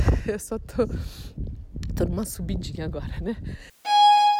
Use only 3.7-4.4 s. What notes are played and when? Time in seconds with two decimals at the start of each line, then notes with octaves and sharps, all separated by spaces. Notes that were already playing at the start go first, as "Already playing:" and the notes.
3.86 G#5